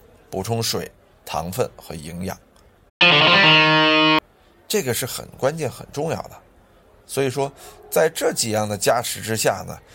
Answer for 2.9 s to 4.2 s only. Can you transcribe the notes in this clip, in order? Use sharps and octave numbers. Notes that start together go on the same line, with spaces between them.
F3
D3
D#3
F3
G3
D#3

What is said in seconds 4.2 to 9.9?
这个是很关键、很重要的。所以说，在这几样的加持之下呢，